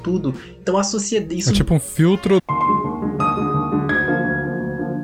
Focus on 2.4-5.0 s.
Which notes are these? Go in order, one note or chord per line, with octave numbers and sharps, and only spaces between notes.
D#2 C6
C6
D3 G#3
D#2
D3 G#3
D#2 D#6
D3 G#3
D#2
D3 G#3
D2 G#6
D3 F3 A#3
D2
D3 F3 A#3
D2
D3 F3 A#3